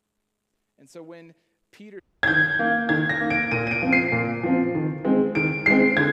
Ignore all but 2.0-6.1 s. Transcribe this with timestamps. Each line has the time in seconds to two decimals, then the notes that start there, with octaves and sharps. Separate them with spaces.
2.23 G#6
2.28 D#3 G6
2.59 A#3
2.89 D#3 G#6
3.09 A#6
3.20 A#3
3.30 D7
3.51 A#2 D#7
3.67 D#7
3.71 D7
3.82 F3 C4
3.93 C7
4.12 A#2
4.43 F3 C4
4.75 D#3
5.05 G#3 C4
5.35 D#3 D7
5.66 G#3 C4 C7
5.97 D3 G#6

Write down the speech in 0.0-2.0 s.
And so when Peter